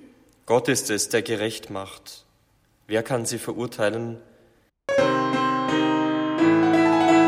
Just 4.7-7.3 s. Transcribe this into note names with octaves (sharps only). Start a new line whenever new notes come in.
C#5
C3 D#3 C4 C5
C4 C5
C3 D#3 D#4 D#5
A2 E3 E4 E5
F#5
E4 E5
A5
G#5
F#5
A2 E3 E4 E5